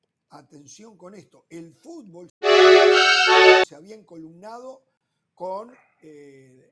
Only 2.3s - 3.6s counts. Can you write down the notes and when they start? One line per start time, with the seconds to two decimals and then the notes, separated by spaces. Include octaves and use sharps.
2.41 F#4 G#4 D5 E5 F#5
2.88 F#5 E6 F6 G6
3.26 F#4 A4 C#5 D#5 F#5 A5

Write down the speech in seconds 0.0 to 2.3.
Atención con esto. El fútbol